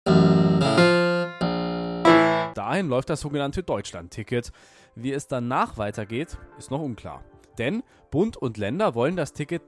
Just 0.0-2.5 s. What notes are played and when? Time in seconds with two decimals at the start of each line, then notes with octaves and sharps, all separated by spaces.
0.07 A1 F#2
0.61 A2 C#3
0.78 F3 F4
1.41 A#1
2.05 A2 E3 E4